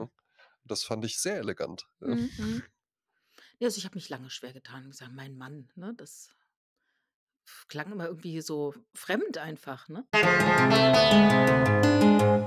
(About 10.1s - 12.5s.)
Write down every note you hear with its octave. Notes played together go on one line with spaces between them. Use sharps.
G#3
D2 F3
G#3
F3
C3
A3
D2
D2 B3
G#3
C3
D2
G#2
D4
G#3
G#2